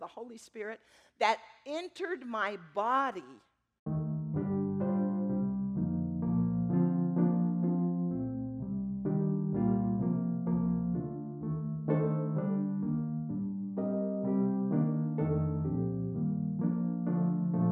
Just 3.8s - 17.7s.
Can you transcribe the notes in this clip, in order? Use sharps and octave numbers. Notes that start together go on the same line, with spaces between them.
D#2 D#3 A3
G2 D3 G3 D4 G4
A2 G3 D4 F4 C5
C2 C3 G3
F2 D3 F3 A#3 D#4
C2 A#2 F3 A#3
D3 F3 C4 F4
F3 A#3 D4
F3 C4 F4
C2 A#2 A3 C4
C2 C3 G3
D#3 G3 D4 G4
C2 A#2 G3 A#3 F4
C3 F3 A#3
D2 C3 F3 A#3
D3 A3 D4 F4
D#2 D#3 A3
D#3 A3 D4 A4 C5
D3 G3 D4
D#2 D#3 A#3
A2 G3 D4
G3 C4 G4 A#4 D#5
C3 G3 C4 G4
D#3 A#3 D4
F2 D#3 A3 D4 A4
C2 A#2 F3 C4 G4
G2 D#3 G3 A#3
F3 A#3 D4
D3 F3 A3 D4
A#2 F3 A3